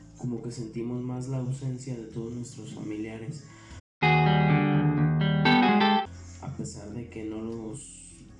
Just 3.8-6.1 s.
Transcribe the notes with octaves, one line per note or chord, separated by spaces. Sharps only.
D#2 F#4 G#4
G3
D3
D#2
D#2
G3
B3 G4 A4
F#4 G#4
G#3
G4 A4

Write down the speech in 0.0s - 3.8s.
como que sentimos más la ausencia de todos nuestros familiares,